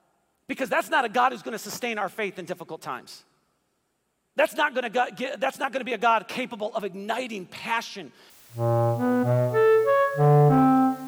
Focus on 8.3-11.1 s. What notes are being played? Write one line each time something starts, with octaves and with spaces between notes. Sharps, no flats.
A#2
B3
B2
A4
C#5
D3
C4